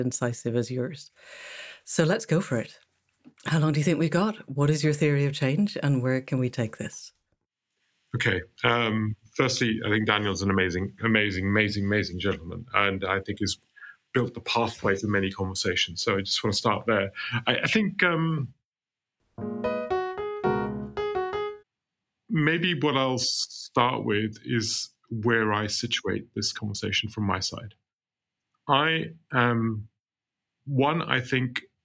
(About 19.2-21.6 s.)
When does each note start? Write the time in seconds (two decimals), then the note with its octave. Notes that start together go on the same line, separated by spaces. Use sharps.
19.38 A#2 G#3
19.64 B4 D#5
19.90 F#4
20.18 G#4
20.44 C#2 B2 G#3 F#4 A#4
20.97 G#4
21.15 F#4
21.33 G#4